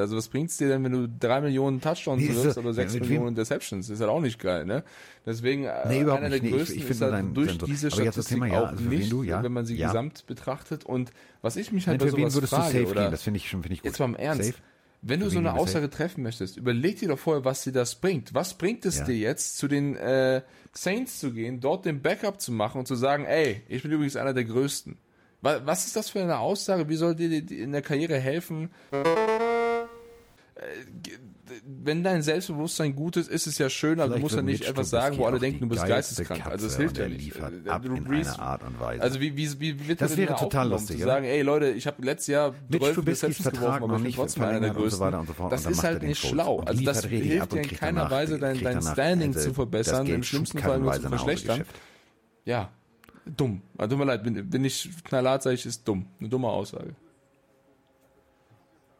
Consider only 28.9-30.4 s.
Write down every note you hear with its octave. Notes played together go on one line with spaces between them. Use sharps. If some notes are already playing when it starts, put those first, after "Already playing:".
C#3
E3
A3
A3
A#3